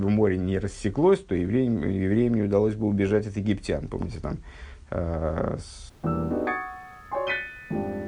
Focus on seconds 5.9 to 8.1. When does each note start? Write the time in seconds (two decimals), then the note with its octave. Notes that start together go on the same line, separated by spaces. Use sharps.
6.03 E1 E2 G3 A#3 G4 E6
6.30 B3 D4 D#4 F#4 G4 A4
6.47 F#5 C#6 D#6 G#6 A6 C#7
7.11 F#4 C#5 D5 G#5 C6
7.27 F#6 A6 B6 C#7 D#7 G7
7.70 F2 G#2 F3 G3 D4